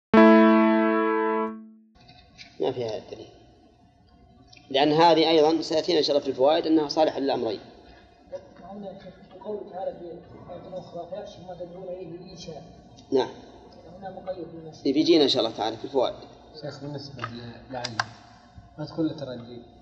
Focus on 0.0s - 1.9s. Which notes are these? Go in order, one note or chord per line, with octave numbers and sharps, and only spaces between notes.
A3 E4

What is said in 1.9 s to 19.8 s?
ما فيها دليل لأن هذه أيضا سيأتينا إن شاء الله في الفوائد أنها صالحة للأمرين. قوله تعالى في آية أخرى فيكشف ما تدعون إليه بإنشاء نعم. هنا مقيد بالنسبة. بيجينا إن شاء الله تعالى في الفوائد. شيخ بالنسبة للعين ما تكون للترجي